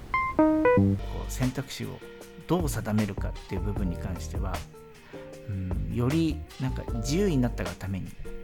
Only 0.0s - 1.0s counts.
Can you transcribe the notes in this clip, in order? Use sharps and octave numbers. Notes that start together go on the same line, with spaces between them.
C6
D#4
B4
G2